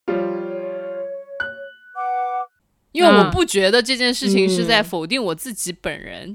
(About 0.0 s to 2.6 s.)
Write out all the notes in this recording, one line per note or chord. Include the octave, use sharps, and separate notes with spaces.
F3 G3 F4 C#5
F#6
B4 F#5 D6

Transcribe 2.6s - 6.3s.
因为我啊不觉得这件事情是在嗯否定我自己本人。